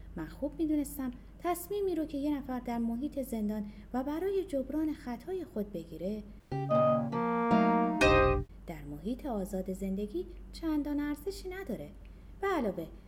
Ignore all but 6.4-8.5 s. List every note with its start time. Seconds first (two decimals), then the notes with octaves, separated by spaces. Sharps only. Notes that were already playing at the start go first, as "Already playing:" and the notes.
6.51 C#3 G4
6.71 D#2 A#2 D#5
7.12 F3 A#3
7.51 F#3 A3 D#4 F5
8.01 F1 B1 D4 G4 C5 D#5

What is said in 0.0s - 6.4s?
من خوب می‌دونستم تصمیمی رو که یه نفر در محیط زندان و برای جبران خطای خود بگیره